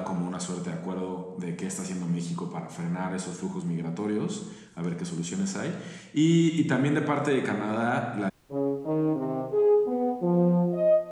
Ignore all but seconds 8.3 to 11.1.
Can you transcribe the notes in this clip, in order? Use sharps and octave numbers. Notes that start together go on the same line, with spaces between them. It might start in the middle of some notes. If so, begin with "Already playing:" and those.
C#3
D#3
C3
G#4
B3
F3
D#5